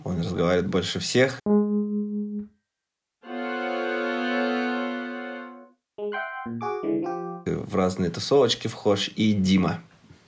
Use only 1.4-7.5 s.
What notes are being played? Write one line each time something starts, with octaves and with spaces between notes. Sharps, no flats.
G#3
B3 F4 A4 C5 C#5 F#5
G#3
E5 F#5 G5 C6 F#6
A#2
F#4 G#4 D6
D3 E3 G#3
F3 F4 G4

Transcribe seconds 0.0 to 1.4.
Он разговаривает больше всех.